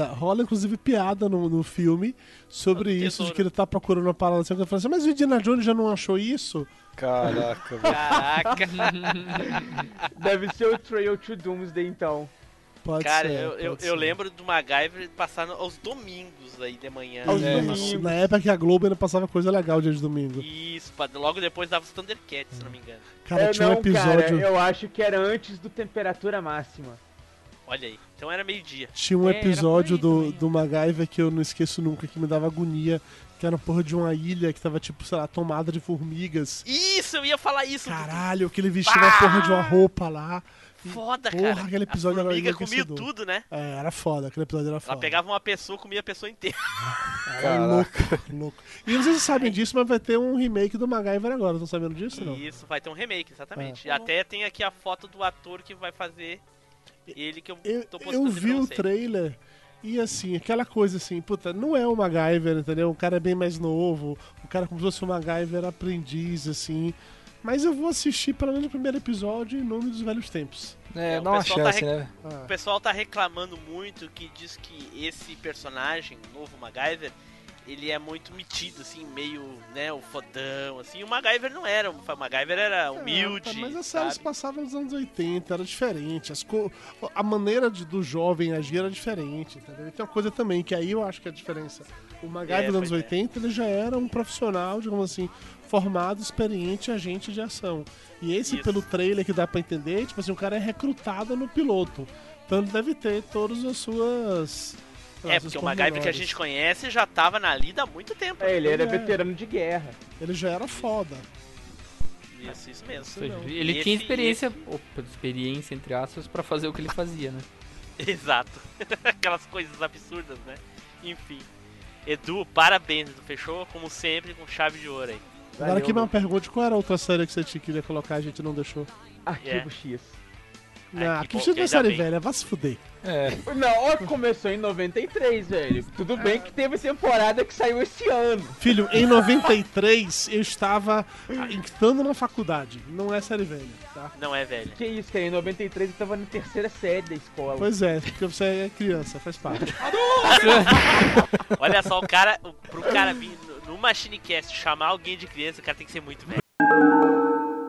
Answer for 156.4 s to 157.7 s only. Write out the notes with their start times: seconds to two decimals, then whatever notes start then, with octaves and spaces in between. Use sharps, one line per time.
156.60 D4
156.71 A#4
156.81 C#4
156.92 D#4
157.02 A#4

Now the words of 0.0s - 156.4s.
Rola inclusive piada no, no filme sobre isso, de que ele tá procurando uma palavra assim. Eu falo assim, mas o Indiana Jones já não achou isso? Caraca, velho. Caraca. Deve ser o Trail to Doomsday então. Pode Cara, ser, eu, eu, eu ser. lembro do MacGyver passar no- aos domingos aí de manhã. Aos É, domingos. isso. Na época que a Globo ainda passava coisa legal dia de domingo. Isso, logo depois dava os Thundercats, se não me engano. Cara, É, tinha um não, episódio. Cara, eu acho que era antes do temperatura máxima. Olha aí. Então era meio-dia. Tinha um É, era episódio do, do MacGyver que eu não esqueço nunca, que me dava agonia, que era porra de uma ilha que tava, tipo, sei lá, tomada de formigas. Isso, eu ia falar isso. Caralho, que ele vestia uma porra de uma roupa lá. Foda, Porra, cara. aquele episódio a era formiga comia enlouquecedor. tudo, né? É, era foda, aquele episódio era foda. Ela pegava uma pessoa, comia a pessoa inteira. Era louco, louco. E não sei se vocês sabem disso, mas vai ter um remake do MacGyver agora, estão sabendo disso não? Isso, vai ter um remake, exatamente. É. E até tem aqui a foto do ator que vai fazer ele que eu, Eu, tô postando eu vi o trailer e assim, aquela coisa assim, puta, não é o MacGyver, entendeu? O cara é bem mais novo, o cara como se fosse o MacGyver aprendiz, assim. Mas eu vou assistir pelo menos o primeiro episódio em nome dos velhos tempos. É, É, o dá uma tá chance, rec- né? Ah, O pessoal tá reclamando muito que diz que esse personagem, o novo MacGyver, ele é muito metido, assim, meio, né, o fodão, assim. O MacGyver não era, o MacGyver era humilde, É, mas as séries passavam nos anos 80, era diferente. As co... A maneira de- do jovem agir era diferente, entendeu? E tem uma coisa também, que aí eu acho que é a diferença. O MacGyver É, dos anos pois é. 80, ele já era um profissional, digamos assim, formado, experiente, agente de ação. E esse, Isso. pelo trailer que dá pra entender, tipo assim, o cara é recrutado no piloto. Então ele deve ter todas as suas... É, porque o MacGyver que a gente conhece já tava na lida há muito tempo. É, ele era É. veterano de guerra. Ele já era foda. Isso, isso mesmo. Seja, ele Esse- tinha experiência, opa, experiência entre aspas, pra fazer o que ele fazia, né? Exato. Aquelas coisas absurdas, né? Enfim. Edu, parabéns, Edu. Fechou, como sempre, com chave de ouro aí. Agora Valeu, aqui uma pergunta, qual era a outra série que você te queria colocar e a gente não deixou? Arquivo X. Não, que uma ainda série velha, vai se fuder. É. Não, ó, começou em 93, velho. Tudo bem que teve temporada que saiu esse ano. Filho, em 93 eu estava ah, entrando na faculdade. Não é série velha, tá? Não é velho. Que isso, cara? Em 93 eu tava na terceira série da escola. Pois é, porque você é criança, faz parte. Olha só, o cara, o- pro cara vir no- Machinecast chamar alguém de criança, o cara tem que ser muito velho.